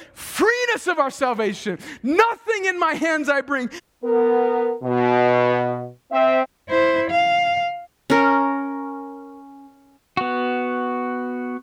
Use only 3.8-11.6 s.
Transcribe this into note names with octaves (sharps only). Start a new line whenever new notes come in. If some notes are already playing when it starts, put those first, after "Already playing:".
B3 A#4
B2
C4 E5
E4 C5
F5
C#4 A#4
B3 F#4